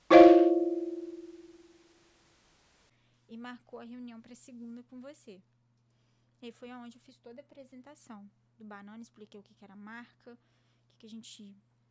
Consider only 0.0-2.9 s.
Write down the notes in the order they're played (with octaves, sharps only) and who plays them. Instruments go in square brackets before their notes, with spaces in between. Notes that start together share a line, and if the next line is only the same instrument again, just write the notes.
[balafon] E4 F4 C5 C#5 D#5 F5